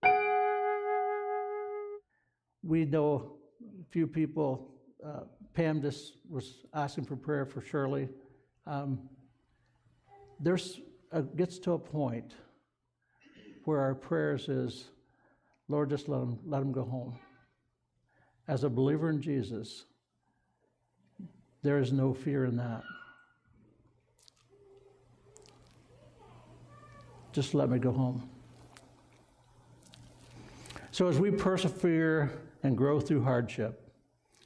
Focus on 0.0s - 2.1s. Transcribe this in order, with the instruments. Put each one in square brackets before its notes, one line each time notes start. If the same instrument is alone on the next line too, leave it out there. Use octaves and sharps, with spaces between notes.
[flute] G#4 [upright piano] F#5 D7